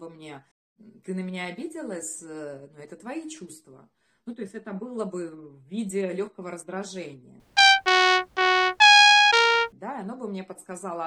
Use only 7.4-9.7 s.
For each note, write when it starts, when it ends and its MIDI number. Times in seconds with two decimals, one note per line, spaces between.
7.57 7.75 79
7.86 8.19 66
8.37 8.68 66
8.80 9.29 80
9.32 9.63 70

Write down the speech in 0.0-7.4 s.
бы мне, ты на меня обиделась, э, но это твои чувства. Ну, то есть это было бы в виде легкого раздражения,